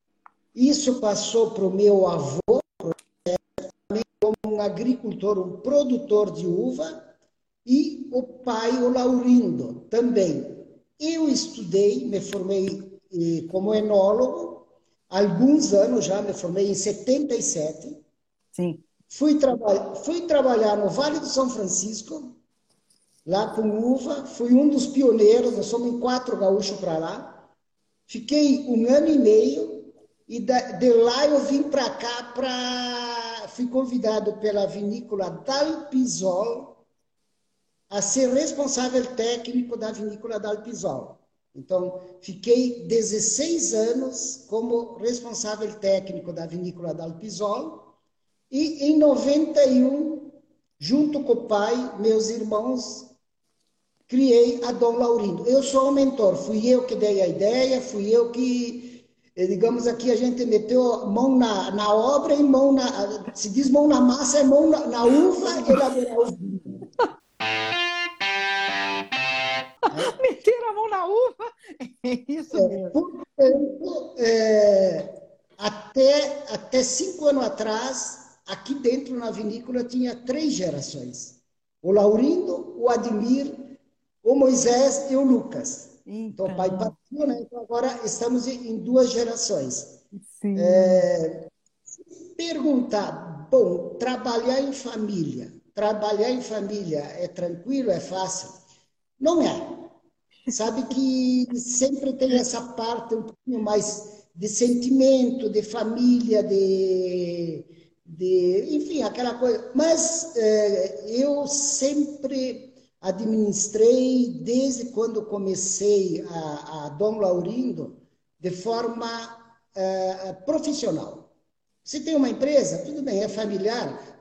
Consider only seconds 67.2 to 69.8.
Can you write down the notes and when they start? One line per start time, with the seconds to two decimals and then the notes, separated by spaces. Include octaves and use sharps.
67.42 A2
67.72 F4
68.21 G3
68.68 G2
69.13 C4 E5